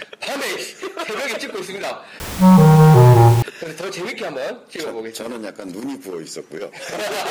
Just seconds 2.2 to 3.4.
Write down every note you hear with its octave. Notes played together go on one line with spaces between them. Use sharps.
F#3
D#3
D#3
B2
A#2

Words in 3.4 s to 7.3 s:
그래서 더 재밌게 한번 찍어보겠습니다. 저는 약간 눈이 부어 있었고요.